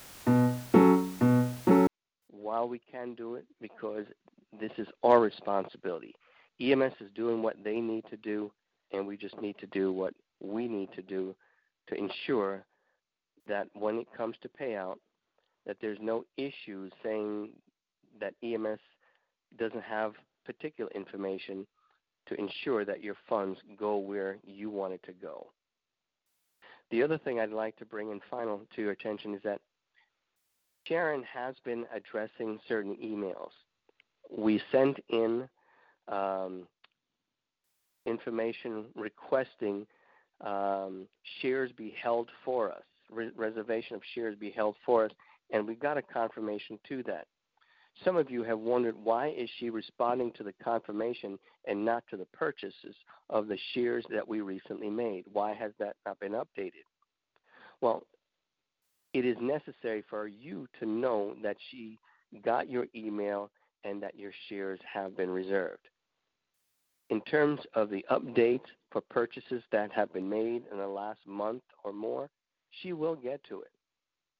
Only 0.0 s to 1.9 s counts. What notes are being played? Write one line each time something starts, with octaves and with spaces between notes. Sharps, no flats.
B2
F#3 C#4 A4
B2
F#3 C#4 A4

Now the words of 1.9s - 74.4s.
while we can do it because this is our responsibility. EMS is doing what they need to do, and we just need to do what we need to do to ensure that when it comes to payout, that there's no issues saying that EMS doesn't have particular information to ensure that your funds go where you want it to go. The other thing I'd like to bring in final to your attention is that Sharon has been addressing certain emails. We sent in um, information requesting um, shares be held for us, re- reservation of shares be held for us, and we got a confirmation to that. Some of you have wondered why is she responding to the confirmation and not to the purchases of the shares that we recently made? Why has that not been updated? Well, it is necessary for you to know that she got your email and that your shares have been reserved. In terms of the updates for purchases that have been made in the last month or more, she will get to it.